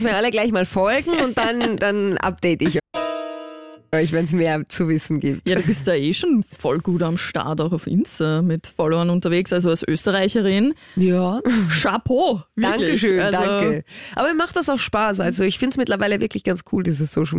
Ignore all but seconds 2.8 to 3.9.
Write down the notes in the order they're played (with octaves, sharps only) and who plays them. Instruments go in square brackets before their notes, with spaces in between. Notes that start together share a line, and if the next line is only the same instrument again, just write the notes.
[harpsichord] D#4 E4 A#4 B4 D#5 E5